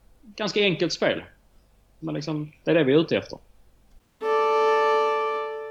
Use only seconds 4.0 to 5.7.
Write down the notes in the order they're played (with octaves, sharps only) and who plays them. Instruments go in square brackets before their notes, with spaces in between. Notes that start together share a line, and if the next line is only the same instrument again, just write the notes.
[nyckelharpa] A4 D5